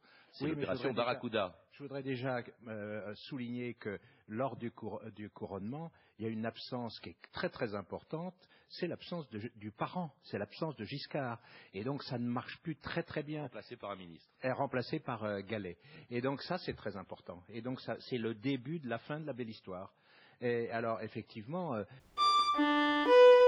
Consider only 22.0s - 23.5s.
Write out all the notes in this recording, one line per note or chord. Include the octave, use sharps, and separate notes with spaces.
D6
D4
B4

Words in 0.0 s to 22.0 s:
C'est oui, l'opération Barracuda. Déjà, je voudrais déjà euh, souligner que lors du, cour du, couronnement, il y a une absence qui est très très importante, c'est l'absence du parent, c'est l'absence de Giscard. Et donc ça ne marche plus très très bien. Remplacé par un ministre. Et remplacé par euh, Gallet. Et donc ça c'est très important. Et donc c'est le début de la fin de la belle histoire. Et alors effectivement, euh,